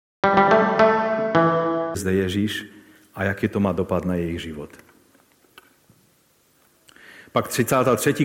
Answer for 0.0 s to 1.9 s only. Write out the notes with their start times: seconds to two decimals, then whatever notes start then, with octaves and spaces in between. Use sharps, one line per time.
0.24 G3
0.37 G3
0.51 A3
0.79 A3
1.35 E3